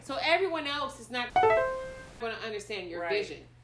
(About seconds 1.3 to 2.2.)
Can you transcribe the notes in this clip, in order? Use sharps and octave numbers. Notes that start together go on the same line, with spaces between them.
F#5
A4
E5
C5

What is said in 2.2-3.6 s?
going to understand your Right. vision.